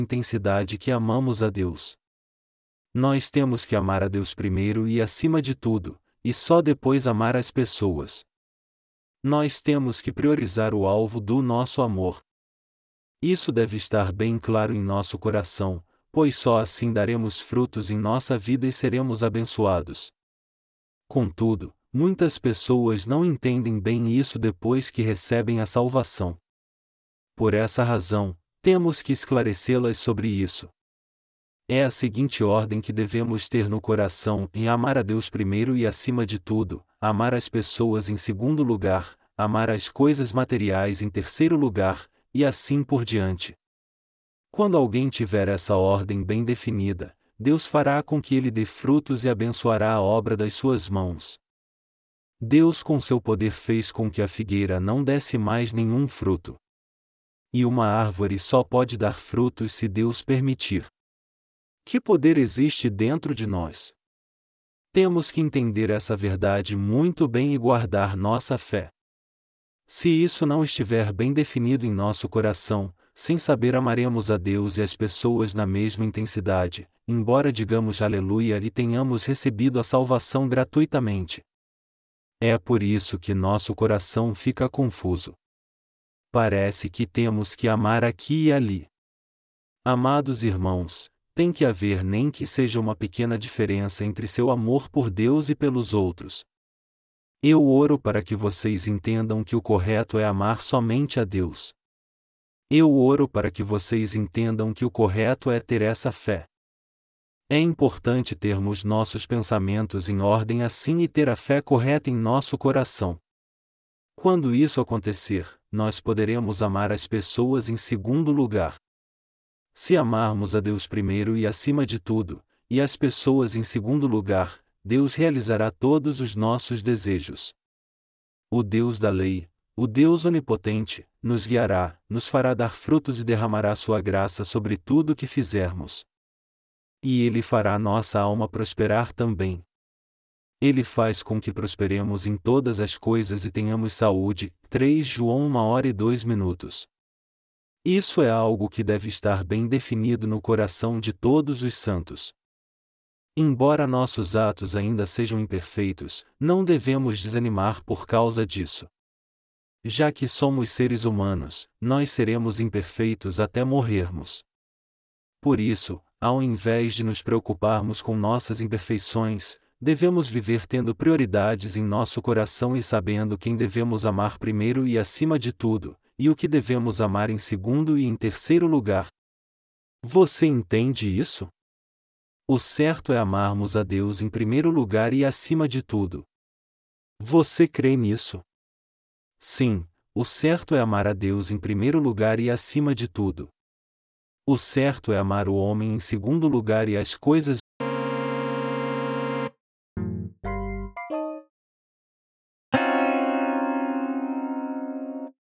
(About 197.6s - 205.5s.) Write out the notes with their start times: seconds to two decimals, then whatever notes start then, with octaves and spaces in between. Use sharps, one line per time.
197.80 C#3 A#3 C4
199.97 F#2 A2 E3 F#3 A3
200.44 G1 G3 F5 B5 C6 C7
200.96 F5 B5 D6 C7
201.10 D#4 C#5 D#5 A5 D#6
202.74 C4 C#4 D#4 F4 F#4